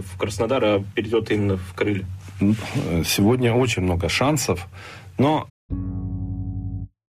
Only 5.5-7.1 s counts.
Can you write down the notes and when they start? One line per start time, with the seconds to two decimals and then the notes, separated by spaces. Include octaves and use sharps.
5.70 G#1 F#2 C#4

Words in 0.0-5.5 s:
в Краснодар, а перейдет именно в Крылья. Сегодня очень много шансов. Но,